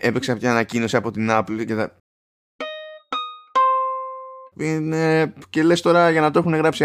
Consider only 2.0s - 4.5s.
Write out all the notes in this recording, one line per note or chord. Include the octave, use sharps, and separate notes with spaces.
D#5
D#6
C5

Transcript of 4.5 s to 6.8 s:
είναι, και λες τώρα για να το έχουν γράψει